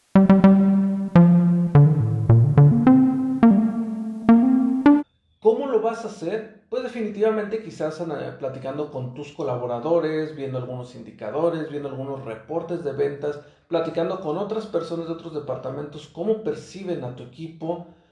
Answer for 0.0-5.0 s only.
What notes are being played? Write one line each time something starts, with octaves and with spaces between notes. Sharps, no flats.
G3
G3
G3
F3
D3
D#3
A2
A#2
D3
D3
A#3
C4
A#3
G3
A3
A#3
C4
D4